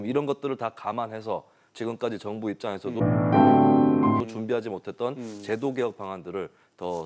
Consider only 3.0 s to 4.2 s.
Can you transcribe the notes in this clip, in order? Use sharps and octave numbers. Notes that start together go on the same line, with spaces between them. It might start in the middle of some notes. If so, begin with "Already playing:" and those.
Already playing: B1 A2 E3 B3 D4
G2 D3 F#3 A3 C4 G5
A2 C6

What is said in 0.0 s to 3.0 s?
이런 것들을 다 감안해서 지금까지 정부 입장에서도